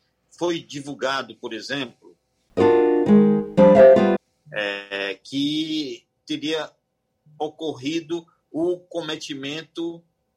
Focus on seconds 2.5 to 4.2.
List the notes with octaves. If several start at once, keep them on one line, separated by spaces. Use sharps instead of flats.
D4 F4 F#4 A#4 D#5
D#3 G#3
F3 G3 D4
G4 C5 E5 F5
G3 B3 F4